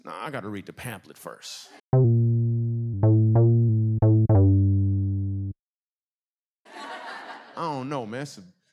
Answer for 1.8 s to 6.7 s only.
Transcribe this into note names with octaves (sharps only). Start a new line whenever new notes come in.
C3
A#2
G2
A2
A#2
A2
A2
A2
G2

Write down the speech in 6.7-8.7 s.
I don't know, man.